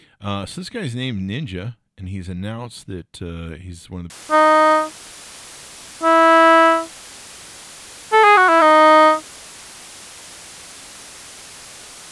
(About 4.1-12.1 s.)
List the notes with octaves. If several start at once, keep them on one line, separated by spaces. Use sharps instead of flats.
D#4
E4
A4
G#4
F#4
E4
D#4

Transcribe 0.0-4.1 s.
uh, so this guy's named Ninja, and he's announced that uh, he's one of the